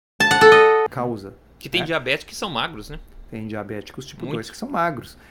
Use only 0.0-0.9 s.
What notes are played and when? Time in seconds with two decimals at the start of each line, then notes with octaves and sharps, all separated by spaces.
0.20 A5
0.31 F#5
0.41 A4
0.52 D#5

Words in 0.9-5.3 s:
causa. Que tem né? diabéticos que são magros, né? Tem diabéticos tipo 2 que são magros.